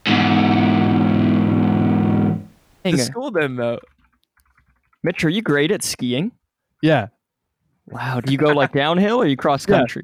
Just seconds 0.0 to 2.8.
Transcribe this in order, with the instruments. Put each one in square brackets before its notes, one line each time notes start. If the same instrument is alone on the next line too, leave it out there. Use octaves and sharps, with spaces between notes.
[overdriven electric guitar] E2 G#2